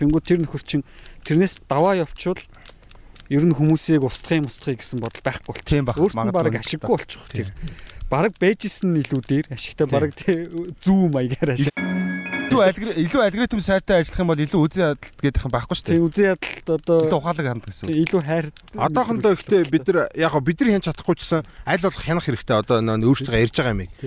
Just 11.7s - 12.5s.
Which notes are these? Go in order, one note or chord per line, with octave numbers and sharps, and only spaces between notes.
F#2 C#3 G#6 C#7
D#7
C#3 G#6 C#7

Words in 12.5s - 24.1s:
Илүү алгор илүү алгоритм сайтай ажиллах юм бол илүү үзэн ядалт гэдэг юм байхгүй шүү дээ. үзэн ядалт одоо Илүү ухаалаг ханддаг гэсэн. илүү хайр. Одоохондоо ихтэй бид нар яг бид нар хянч чадахгүй ч гэсэн аль болох хянах хэрэгтэй одоо нөө өөрсдөө ярьж байгаа юм.